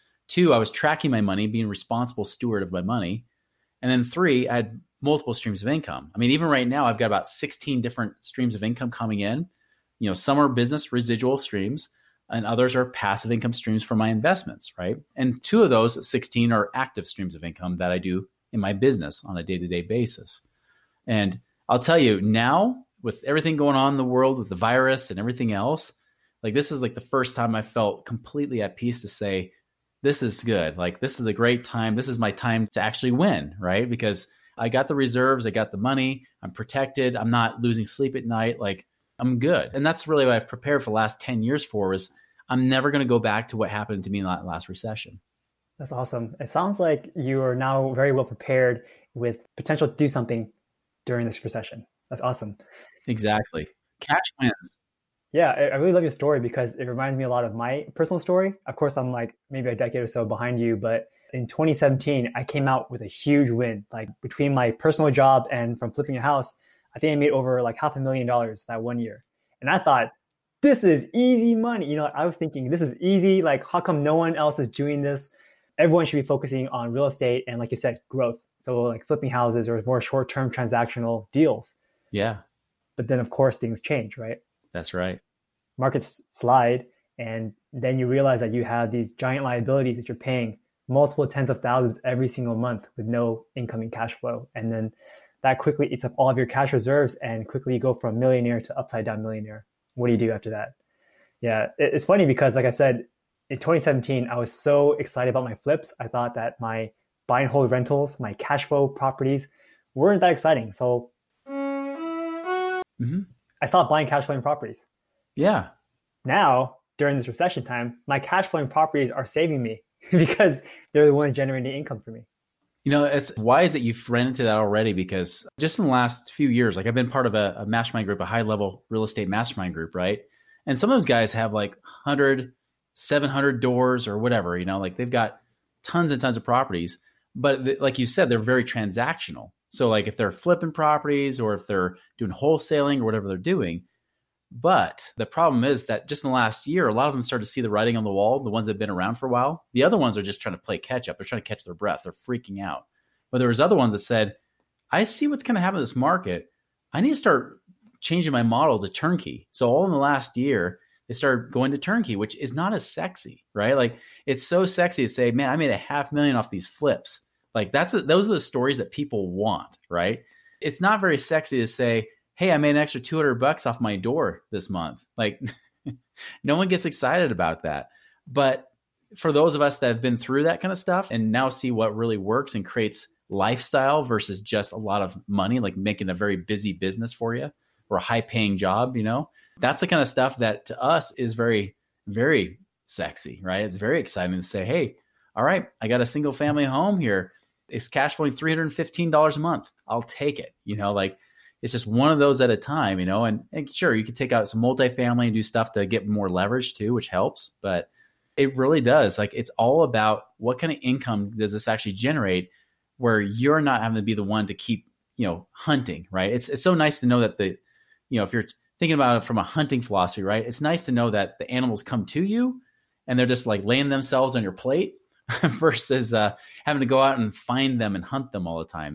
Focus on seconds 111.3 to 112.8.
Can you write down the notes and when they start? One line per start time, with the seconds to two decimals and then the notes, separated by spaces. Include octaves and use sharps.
111.49 C#4
111.98 E4
112.46 F#4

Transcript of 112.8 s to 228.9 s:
mm-hmm. I stopped buying cash flowing properties. Yeah. Now, during this recession time, my cash flowing properties are saving me because they're the ones generating income for me. You know, it's wise that you've ran into that already because just in the last few years, like I've been part of a, a mastermind group, a high level real estate mastermind group, right? And some of those guys have like 100, 700 doors or whatever, you know, like they've got tons and tons of properties. But th- like you said, they're very transactional. So, like if they're flipping properties or if they're doing wholesaling or whatever they're doing, but the problem is that just in the last year, a lot of them started to see the writing on the wall, the ones that have been around for a while. The other ones are just trying to play catch up. They're trying to catch their breath. They're freaking out. But there was other ones that said, I see what's going to happen in this market. I need to start changing my model to turnkey. So all in the last year, they started going to turnkey, which is not as sexy, right? Like it's so sexy to say, man, I made a half million off these flips. Like that's a, those are the stories that people want, right? It's not very sexy to say, hey, I made an extra 200 bucks off my door this month. Like, no one gets excited about that. But for those of us that have been through that kind of stuff and now see what really works and creates lifestyle versus just a lot of money, like making a very busy business for you or a high paying job, you know, that's the kind of stuff that to us is very, very sexy, right? It's very exciting to say, hey, all right, I got a single family home here. It's cash flowing $315 a month. I'll take it. You know, like it's just one of those at a time, you know. And, and sure, you could take out some multifamily and do stuff to get more leverage too, which helps. But It really does. Like it's all about what kind of income does this actually generate where you're not having to be the one to keep, you know, hunting, right? It's it's so nice to know that the, you know, if you're thinking about it from a hunting philosophy, right? It's nice to know that the animals come to you and they're just like laying themselves on your plate versus uh, having to go out and find them and hunt them all the time.